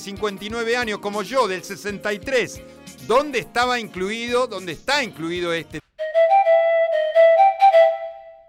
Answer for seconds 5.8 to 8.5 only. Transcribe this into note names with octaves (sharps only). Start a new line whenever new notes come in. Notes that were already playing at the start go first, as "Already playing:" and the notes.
D#5
E5
G5
E5
D#5
E5
G5
G5
E5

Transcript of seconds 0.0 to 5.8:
59 años, como yo, del 63. ¿Dónde estaba incluido, dónde está incluido este